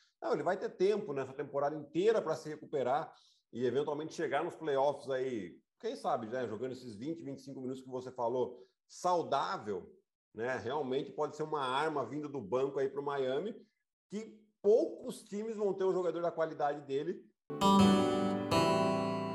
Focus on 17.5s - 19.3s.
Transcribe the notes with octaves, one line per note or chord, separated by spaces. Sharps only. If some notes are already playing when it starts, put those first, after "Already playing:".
Already playing: D3 A3 C4 F#4
G3
A2 F#3 G3 B3 D4
A2 E3 G3 C4 F#4